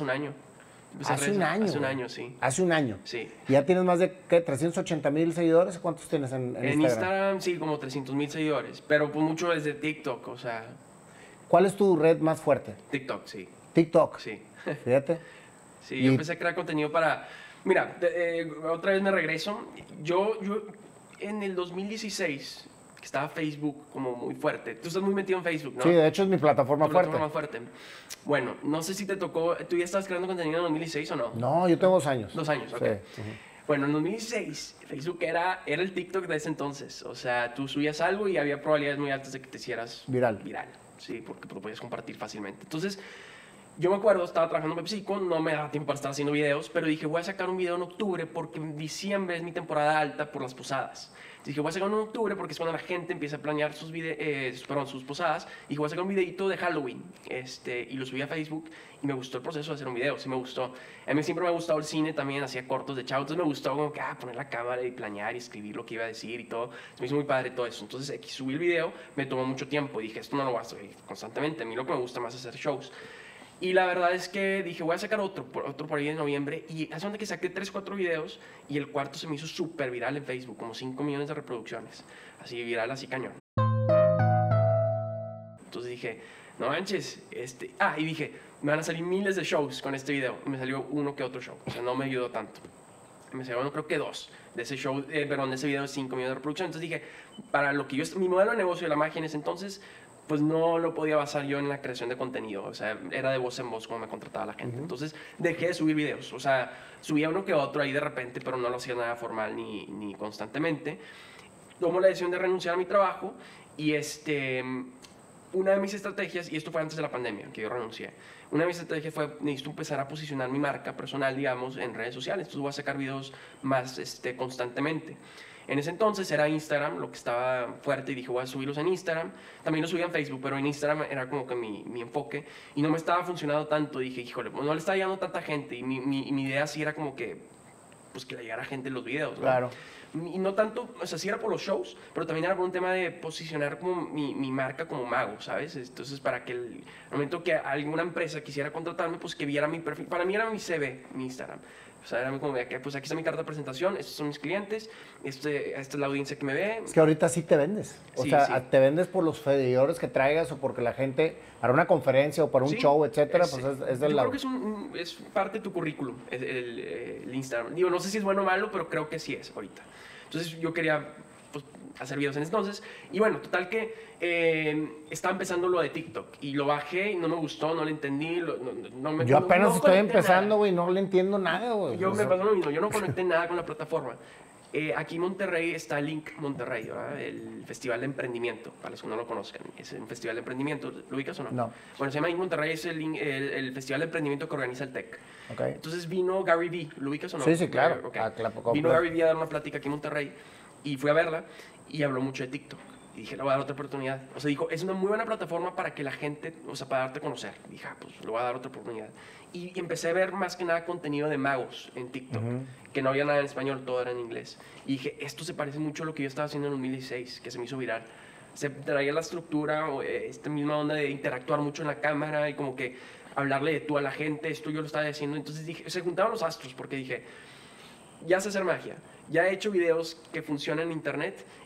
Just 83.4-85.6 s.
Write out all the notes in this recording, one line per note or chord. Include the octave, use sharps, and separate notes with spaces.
A2 C5
E3 D#5
A2 F#5
A2 E5